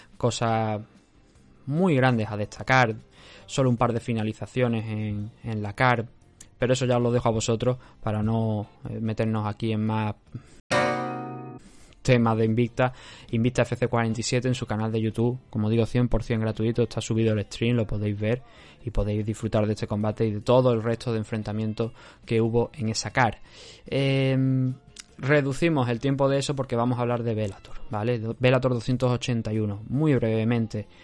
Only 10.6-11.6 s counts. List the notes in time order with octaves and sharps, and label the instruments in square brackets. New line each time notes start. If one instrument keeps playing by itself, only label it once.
[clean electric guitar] C3 [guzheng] A#3 D#4 F#4 [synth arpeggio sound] C5 D5 B5